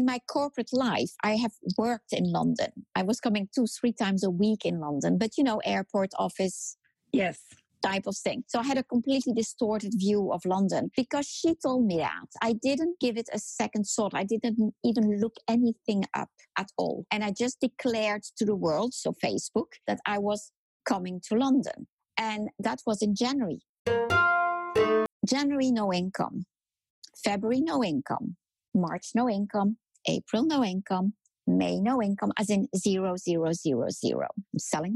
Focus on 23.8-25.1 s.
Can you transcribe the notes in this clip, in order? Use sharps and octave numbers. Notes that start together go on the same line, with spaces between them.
A#3
F4 F5
A3 D#4